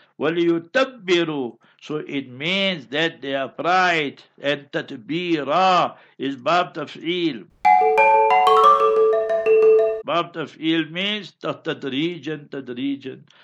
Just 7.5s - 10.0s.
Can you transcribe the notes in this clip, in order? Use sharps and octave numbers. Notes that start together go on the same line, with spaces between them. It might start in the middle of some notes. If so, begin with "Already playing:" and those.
F#5 G#5
A4
C#5 A5
A4
F#5 B5
A4 C#6
E6
C#5 D6
A4 D6
A4
E5
E5
A4
A4
E5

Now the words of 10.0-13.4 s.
Bab taf'il means tadrijan, tadrijan.